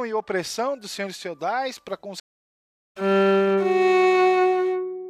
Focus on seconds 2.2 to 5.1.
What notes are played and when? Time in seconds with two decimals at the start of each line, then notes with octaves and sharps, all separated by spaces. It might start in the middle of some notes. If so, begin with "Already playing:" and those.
3.00 G3
3.63 F#4